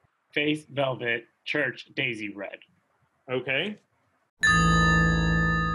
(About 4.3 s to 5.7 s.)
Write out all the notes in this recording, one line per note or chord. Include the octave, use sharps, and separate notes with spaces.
A1 D#2 D#6 G#6 A6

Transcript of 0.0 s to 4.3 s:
Face, velvet, church, daisy, red. Okay.